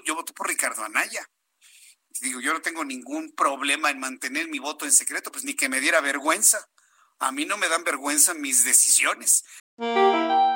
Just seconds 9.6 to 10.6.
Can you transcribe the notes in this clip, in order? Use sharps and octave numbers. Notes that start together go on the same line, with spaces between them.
A#3
G4
E4
G5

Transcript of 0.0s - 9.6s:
Yo voté por Ricardo Anaya. Digo, yo no tengo ningún problema en mantener mi voto en secreto, pues ni que me diera vergüenza. A mí no me dan vergüenza mis decisiones.